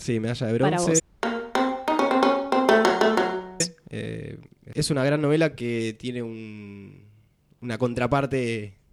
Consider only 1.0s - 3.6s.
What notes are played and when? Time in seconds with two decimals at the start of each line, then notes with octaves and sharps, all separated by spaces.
1.23 A#3
1.55 C4
1.88 D#4
1.99 C#4
2.11 C4
2.23 C#4
2.52 C4
2.69 A3
2.85 F#3
3.01 A3
3.17 F#3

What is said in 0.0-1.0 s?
Sí, medalla de Para bronce.